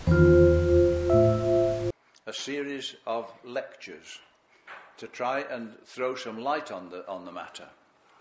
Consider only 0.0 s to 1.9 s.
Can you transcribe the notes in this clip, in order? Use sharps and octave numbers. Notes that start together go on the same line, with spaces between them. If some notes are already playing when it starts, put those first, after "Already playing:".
E2 D#3 F4 C5
A2 E5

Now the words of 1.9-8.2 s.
a series of lectures to try and throw some light on the, on the matter.